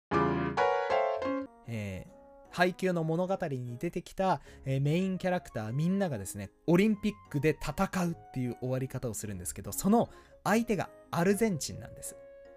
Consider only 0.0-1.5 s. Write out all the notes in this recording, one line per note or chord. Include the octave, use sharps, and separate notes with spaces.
E2 C#3 G3 F4 D6
A#4 B4 C#5 F#5 G#5
A4 C5 C#5 E5 F5 G5
C#4 C5